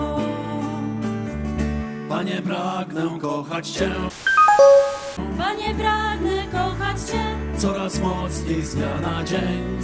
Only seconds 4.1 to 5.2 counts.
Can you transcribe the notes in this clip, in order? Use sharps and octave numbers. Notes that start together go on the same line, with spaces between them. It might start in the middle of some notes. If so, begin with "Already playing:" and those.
G6
D#6
G#5
C#5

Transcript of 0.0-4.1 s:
Panie, pragnę kochać Cię